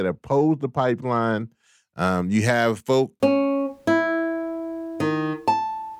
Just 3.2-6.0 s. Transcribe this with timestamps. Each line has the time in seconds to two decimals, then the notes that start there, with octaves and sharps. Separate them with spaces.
3.23 C#4
3.87 E4
5.00 D#3
5.48 A5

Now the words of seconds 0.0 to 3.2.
that oppose the pipeline. Um, you have folk